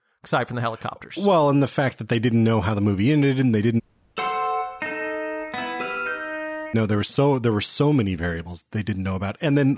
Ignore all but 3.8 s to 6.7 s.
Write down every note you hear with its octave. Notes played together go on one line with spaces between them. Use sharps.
A4 C5 F#5 C6 E6
D#4 A4
B3 E4
G4 B4 E6 F6
D#4 G6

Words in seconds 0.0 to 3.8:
aside from the helicopters. Well, and the fact that they didn't know how the movie ended, and they didn't